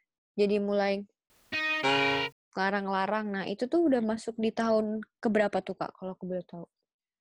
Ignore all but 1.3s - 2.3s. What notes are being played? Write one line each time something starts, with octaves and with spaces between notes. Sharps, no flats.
D#4 D#5
C#3 A#4 B4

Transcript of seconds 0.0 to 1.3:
jadi mulai